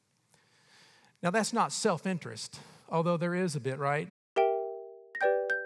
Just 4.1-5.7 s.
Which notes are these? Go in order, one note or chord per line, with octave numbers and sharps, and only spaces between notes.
G4 A#4 E5 G5
A#6
G4 B4 D5 G5 G6
G6